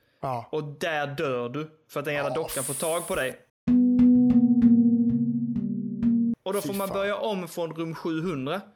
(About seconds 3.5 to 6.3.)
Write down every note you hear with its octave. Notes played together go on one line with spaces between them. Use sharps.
G3 B3
B3
C#3
A#3
G3 A#3
C#3
G3
A#3